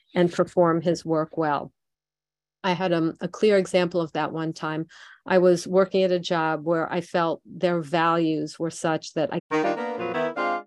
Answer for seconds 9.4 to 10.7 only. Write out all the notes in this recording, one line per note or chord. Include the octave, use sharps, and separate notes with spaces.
D#3
D#3 G3 D4 D#4 F4
A#3 B3 D4
F2 A#2 F3 F#3 F4 B4
D#3 B3 E4
G#3 C4 D4 F4 D5 F5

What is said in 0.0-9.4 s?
and perform his work well. I had a, a, clear example of that one time. I was working at a job where I felt their values were such that I